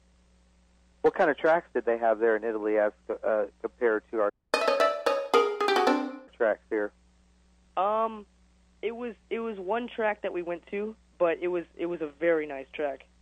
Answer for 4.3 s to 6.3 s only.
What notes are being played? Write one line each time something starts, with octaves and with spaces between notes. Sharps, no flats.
D#5
E5
C#5 D#5
D5 E5
C#5 D#5
G#4 A#4
G#4
G4
F#4 G#4
C4 D4